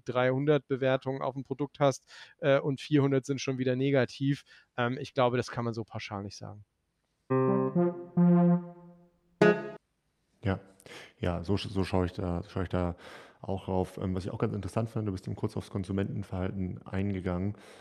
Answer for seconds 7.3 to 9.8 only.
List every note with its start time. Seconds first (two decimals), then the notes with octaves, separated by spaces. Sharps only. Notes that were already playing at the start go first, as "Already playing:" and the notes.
Already playing: C3
7.48 G3
7.75 F3
8.17 F3
9.41 F3 G#3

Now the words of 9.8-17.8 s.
Ja, ja, so, so schaue ich da, schaue ich da auch drauf. Ähm, was ich auch ganz interessant fand, du bist eben kurz aufs Konsumentenverhalten eingegangen.